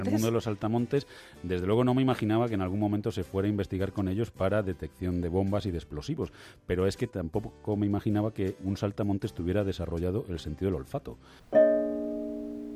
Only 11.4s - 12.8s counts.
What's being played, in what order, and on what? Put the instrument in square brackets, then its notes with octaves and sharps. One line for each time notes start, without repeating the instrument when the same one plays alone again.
[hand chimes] A#3 D4 G#4 [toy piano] C#5 D#5